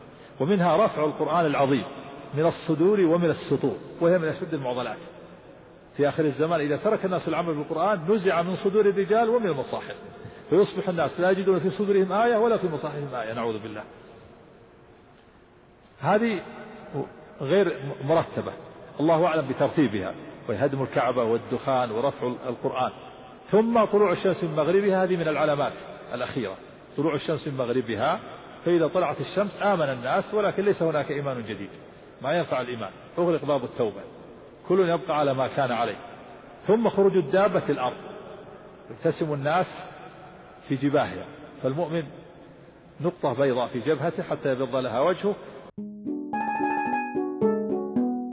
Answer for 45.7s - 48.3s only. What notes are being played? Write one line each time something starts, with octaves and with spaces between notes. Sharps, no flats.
G#3
B3 D4 F#4
A3 G#5
A5
G#5
A5
D4 F#4 G#5
A5
G#5
B3 A5
G#5
D4 F#4
G#3 A4
C#4 F#4
B3